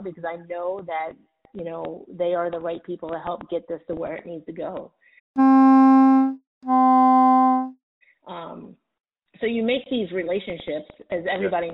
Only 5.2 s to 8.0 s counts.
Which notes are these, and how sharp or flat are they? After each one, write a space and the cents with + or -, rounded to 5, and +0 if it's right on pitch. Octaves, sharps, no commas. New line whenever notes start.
C4 +30
C4 -25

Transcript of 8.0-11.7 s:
Um, so you make these relationships, as everybody yeah.